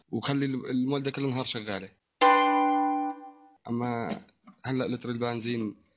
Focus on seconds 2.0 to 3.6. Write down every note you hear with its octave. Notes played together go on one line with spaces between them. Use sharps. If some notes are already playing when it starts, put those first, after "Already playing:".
D4 B4 G5 C6